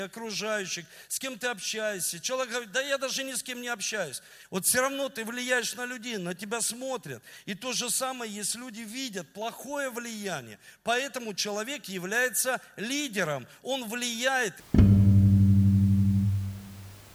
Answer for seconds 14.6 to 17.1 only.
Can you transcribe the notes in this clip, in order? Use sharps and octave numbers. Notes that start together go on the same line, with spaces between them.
A1 G2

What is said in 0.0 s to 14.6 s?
окружающих, с кем ты общаешься. Человек говорит, да я даже ни с кем не общаюсь. Вот все равно ты влияешь на людей, на тебя смотрят. И то же самое, если люди видят плохое влияние. Поэтому человек является лидером. Он влияет,